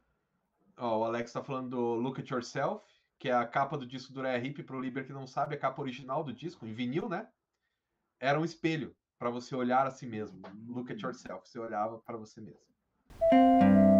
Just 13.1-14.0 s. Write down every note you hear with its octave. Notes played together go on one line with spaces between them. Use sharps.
E5
C4 F5
G2
E5